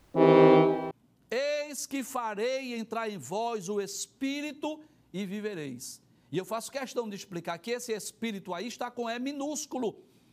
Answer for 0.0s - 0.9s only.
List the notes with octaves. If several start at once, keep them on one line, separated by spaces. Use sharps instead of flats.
D#3 E3 C4 G4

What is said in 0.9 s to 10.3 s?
Eis que farei entrar em vós o espírito e vivereis. E eu faço questão de explicar que esse espírito aí está com E minúsculo